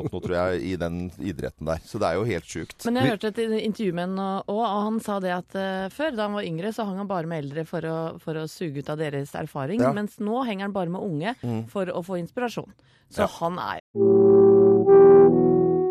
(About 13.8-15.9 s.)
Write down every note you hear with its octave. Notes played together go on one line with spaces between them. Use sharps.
A2 F#3 G4
E2 B2 F#3 G4
F#4